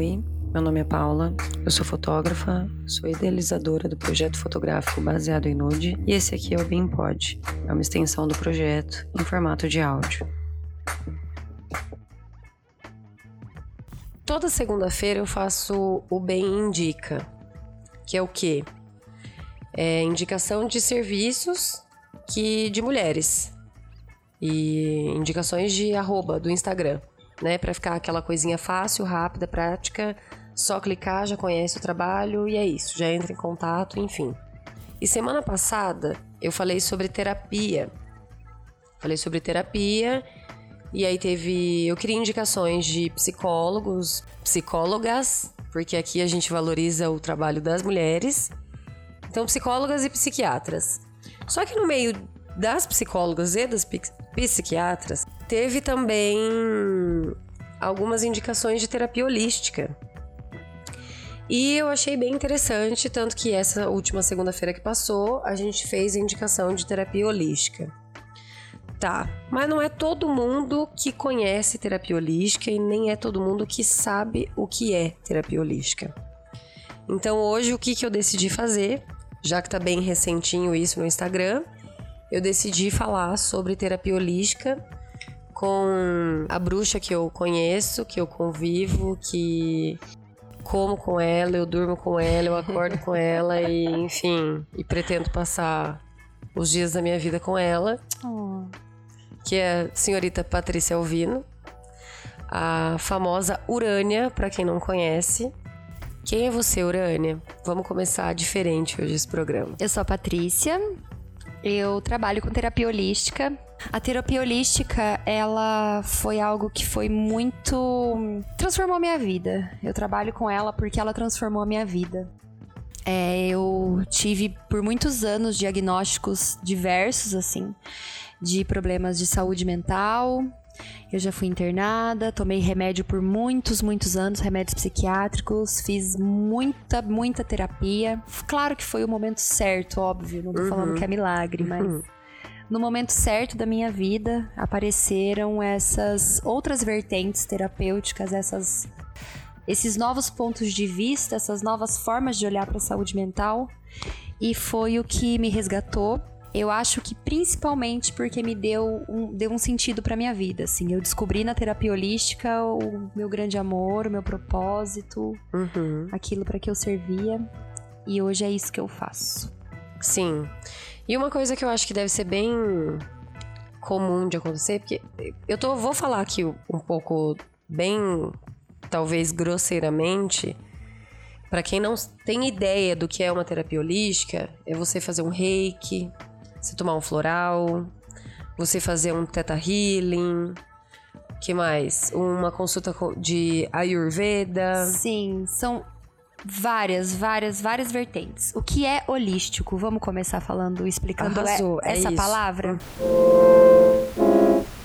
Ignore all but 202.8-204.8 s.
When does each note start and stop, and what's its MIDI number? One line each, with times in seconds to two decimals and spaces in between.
203.00 204.09 39
203.00 204.09 45
203.00 204.09 53
203.00 204.09 72
204.17 204.58 55
204.17 204.58 56
204.17 204.58 60
204.17 204.58 61
204.17 204.58 64
204.17 204.58 65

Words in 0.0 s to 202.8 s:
Oi, meu nome é Paula, eu sou fotógrafa, sou idealizadora do projeto fotográfico baseado em nude e esse aqui é o BeamPod, é uma extensão do projeto em formato de áudio. Toda segunda-feira eu faço o Bem Indica, que é o quê? É indicação de serviços que de mulheres e indicações de arroba do Instagram, né, para ficar aquela coisinha fácil, rápida, prática só clicar, já conhece o trabalho e é isso, já entra em contato, enfim. E semana passada eu falei sobre terapia. Falei sobre terapia e aí teve. Eu queria indicações de psicólogos, psicólogas, porque aqui a gente valoriza o trabalho das mulheres. Então, psicólogas e psiquiatras. Só que no meio das psicólogas e das psiquiatras, teve também algumas indicações de terapia holística. E eu achei bem interessante, tanto que essa última segunda-feira que passou, a gente fez a indicação de terapia holística. Tá, mas não é todo mundo que conhece terapia holística e nem é todo mundo que sabe o que é terapia holística. Então hoje o que, que eu decidi fazer, já que tá bem recentinho isso no Instagram, eu decidi falar sobre terapia holística com a bruxa que eu conheço, que eu convivo, que como com ela, eu durmo com ela, eu acordo com ela e, enfim, e pretendo passar os dias da minha vida com ela. Oh. Que é a senhorita Patrícia Alvino, a famosa Urânia, para quem não conhece. Quem é você, Urânia? Vamos começar diferente hoje esse programa. Eu sou a Patrícia, eu trabalho com terapia holística a terapia holística, ela foi algo que foi muito. transformou a minha vida. Eu trabalho com ela porque ela transformou a minha vida. É, eu tive por muitos anos diagnósticos diversos, assim, de problemas de saúde mental. Eu já fui internada, tomei remédio por muitos, muitos anos, remédios psiquiátricos, fiz muita, muita terapia. Claro que foi o momento certo, óbvio, não tô uhum. falando que é milagre, mas. Uhum no momento certo da minha vida apareceram essas outras vertentes terapêuticas, essas esses novos pontos de vista, essas novas formas de olhar para a saúde mental, e foi o que me resgatou. Eu acho que principalmente porque me deu um, deu um sentido para minha vida, assim. Eu descobri na terapia holística o meu grande amor, o meu propósito, uhum. aquilo para que eu servia, e hoje é isso que eu faço. Sim. E uma coisa que eu acho que deve ser bem comum de acontecer, porque eu tô, vou falar aqui um pouco bem, talvez grosseiramente, para quem não tem ideia do que é uma terapia holística, é você fazer um reiki, você tomar um floral, você fazer um teta healing, que mais? Uma consulta de Ayurveda. Sim, são várias, várias, várias vertentes. O que é holístico? Vamos começar falando, explicando Arrasou, é, essa palavra.